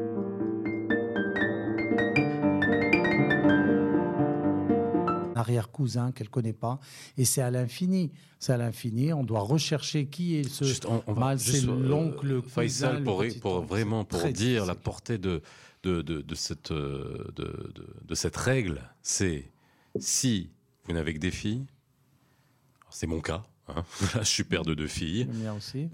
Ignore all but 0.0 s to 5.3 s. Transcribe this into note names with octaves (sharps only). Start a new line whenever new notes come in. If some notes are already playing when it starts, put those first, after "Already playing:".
Already playing: A2 A#3
G3
A2
A2 C7
A#3 A6
G3 G6
A#6
A2 A6
A2
C7
A#3
A#6
D3 D7
G2
A6
A#3 A#6
C7
F3 D7
A#6
C7
D3
A6
G2
G6
A#3
F3
D3
G2
A#3
F3
E6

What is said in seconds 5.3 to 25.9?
arrière-cousin qu'elle connaît pas. Et c'est à l'infini. C'est à l'infini. On doit rechercher qui est ce Juste, on, on va mâle. juste, C'est euh, l'oncle, cousin, Faisal, le pour, petit pour vraiment pour dire la portée de de, de, de cette euh, de, de, cette règle, c'est si vous n'avez que des filles, c'est mon cas, hein, je suis père de deux filles, Le mien aussi.